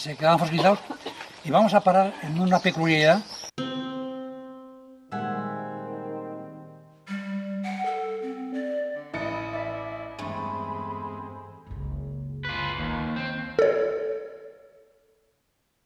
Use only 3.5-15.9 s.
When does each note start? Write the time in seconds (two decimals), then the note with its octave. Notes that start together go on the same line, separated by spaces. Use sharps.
3.58 C4
5.11 A#2 D#3 G3 G#3 C4 E5 F#5 G#5
7.08 G3
7.63 F#5
7.86 A4
8.22 C4
8.54 D5
8.95 D3
9.14 A1 E4 D#5 A6 C#7
9.54 D5 E5
9.75 E4
10.19 E2 G2 G#3 A3 C4 G#5 B5
11.67 F#1 C#2
12.45 F4 B4
12.78 D#2
13.16 C4
13.59 A4 C#5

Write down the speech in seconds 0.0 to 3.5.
se quedaban fosilizados. Y vamos a parar en una peculiaridad